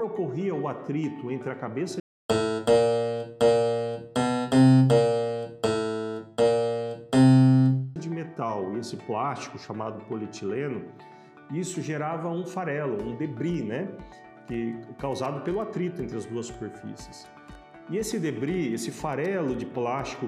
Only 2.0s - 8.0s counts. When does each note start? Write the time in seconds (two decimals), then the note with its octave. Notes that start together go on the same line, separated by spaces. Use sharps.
2.30 A2
2.68 A#2
3.41 A#2
4.16 B2
4.52 C3
4.90 A#2
5.64 A2
6.39 A#2
7.13 C3